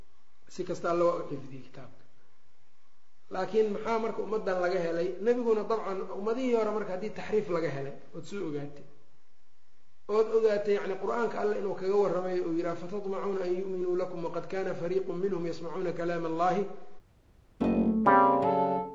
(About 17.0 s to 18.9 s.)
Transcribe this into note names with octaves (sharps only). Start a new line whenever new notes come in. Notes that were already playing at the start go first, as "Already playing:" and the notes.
F#1 A3 D#5
C#3 G3 A#3 C4
F#3 A4